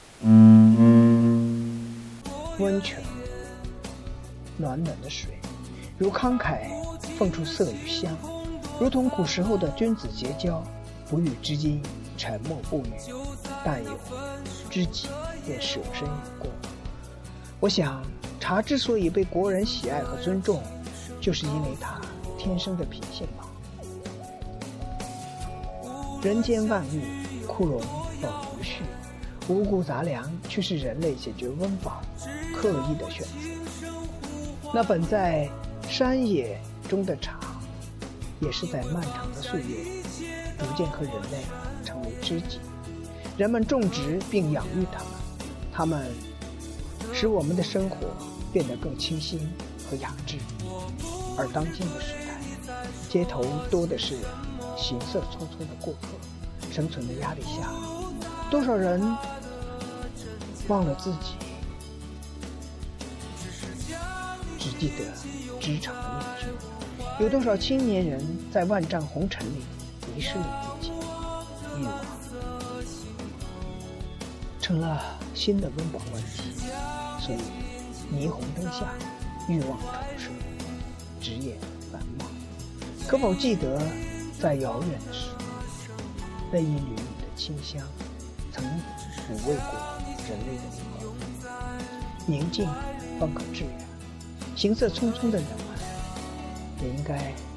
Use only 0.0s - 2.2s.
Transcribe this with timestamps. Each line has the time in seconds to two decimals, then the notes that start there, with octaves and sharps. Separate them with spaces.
0.22 A2
0.76 A#2